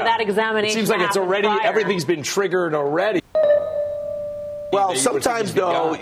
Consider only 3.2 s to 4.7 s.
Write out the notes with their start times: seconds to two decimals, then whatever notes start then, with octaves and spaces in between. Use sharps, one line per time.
3.35 D#5
3.43 D5